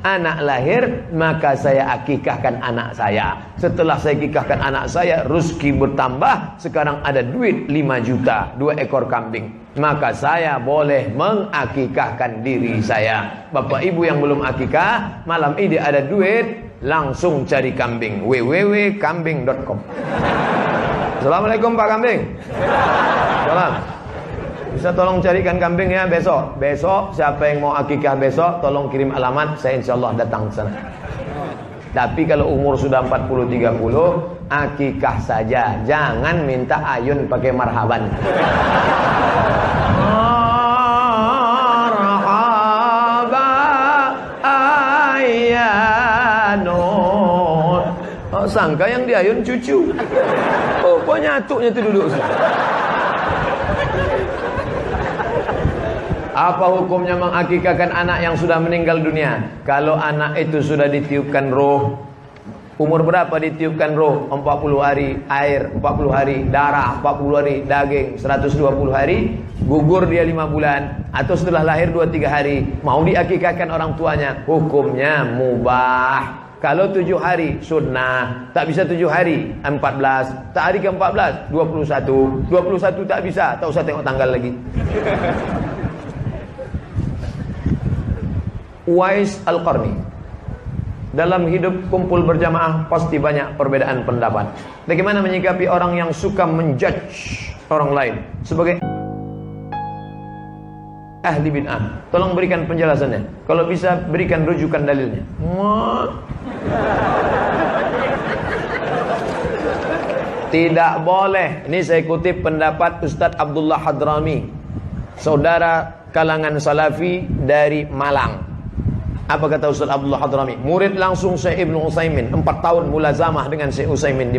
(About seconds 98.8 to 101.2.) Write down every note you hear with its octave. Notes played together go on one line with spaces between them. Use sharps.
G#1 G#2 F#3 C4 F#5
G#5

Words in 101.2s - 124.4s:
ahli bid'ah? Tolong berikan penjelasannya. Kalau bisa berikan rujukan dalilnya. Tidak boleh. Ini saya kutip pendapat Ustadz Abdullah Hadrami, saudara kalangan Salafi dari Malang. Apa kata Ustaz Abdullah Hadrami? Murid langsung Syekh Ibnu Utsaimin, 4 tahun mulazamah dengan Syekh Utsaimin di